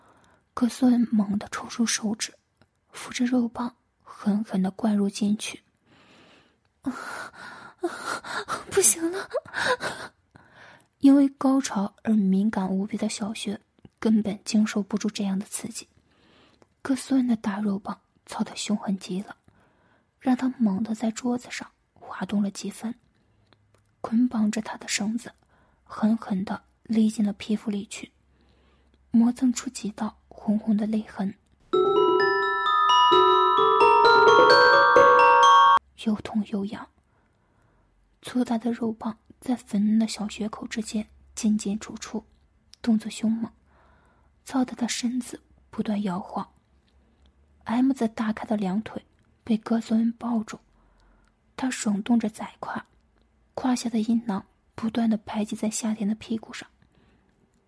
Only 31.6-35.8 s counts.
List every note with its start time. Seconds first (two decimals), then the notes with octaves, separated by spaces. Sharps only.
31.73 F#4 G#4 E6
31.85 G4
31.96 F#4 G#4 B5
32.08 F#4
32.20 G4 A6
32.43 E6
32.66 D#6
32.89 B5
33.11 F#4 G#4 E6
33.34 C6
33.57 G4 A4 D6
33.80 G#4 A#4 A#5
34.04 G#4 A#4 F6
34.15 G4 A4
34.27 G#4 A#4 C#6
34.39 A4 B4
34.50 B4 C#5 G6
34.73 B4 C#5 D6
34.96 B4 C#5 C#6
35.19 A#5
35.43 C#6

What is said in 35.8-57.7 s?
又痛又痒。粗大的肉棒在粉嫩的小血口之间进进出出，动作凶猛，操得他身子不断摇晃。M 字大开的两腿 被格索恩抱住。他耸动着窄胯，胯下的阴囊不断的排挤在夏天的屁股上。